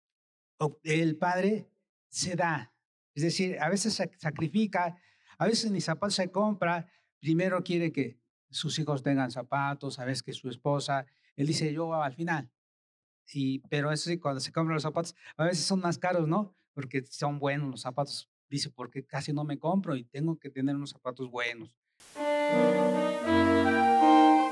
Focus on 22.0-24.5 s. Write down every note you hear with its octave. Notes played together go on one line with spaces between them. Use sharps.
D4
D#3 F#3 B3
D#4
F#2 A#3 E4 A#4
G5
D#4 C5